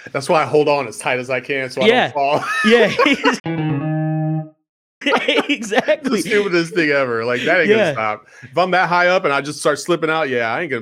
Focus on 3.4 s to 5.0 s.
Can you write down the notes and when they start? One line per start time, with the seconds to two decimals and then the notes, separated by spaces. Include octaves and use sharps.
3.46 E3
3.58 D#3
3.69 C#3
3.81 D#3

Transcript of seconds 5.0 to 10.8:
exactly. the stupidest thing ever. Like that ain't Yeah. gonna stop. If I'm that high up and I just start slipping out, yeah, I ain't gonna